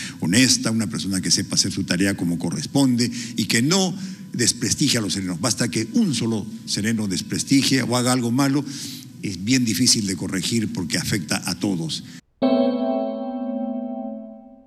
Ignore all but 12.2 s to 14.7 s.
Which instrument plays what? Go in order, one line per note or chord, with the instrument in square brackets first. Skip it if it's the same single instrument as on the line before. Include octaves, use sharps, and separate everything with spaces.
[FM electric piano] A3 B3 C4 C#5 E5 G5